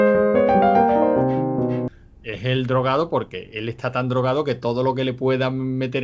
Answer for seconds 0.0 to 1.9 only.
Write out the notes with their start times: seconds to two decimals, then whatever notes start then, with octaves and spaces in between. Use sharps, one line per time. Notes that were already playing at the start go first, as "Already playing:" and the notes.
Already playing: G#3 C5
0.15 G#3
0.34 B3 C#5
0.49 G5
0.54 G3
0.62 F5
0.75 A#3 G5
0.89 D5
0.95 D#4
1.02 C5
1.16 C3
1.36 D#3
1.58 B2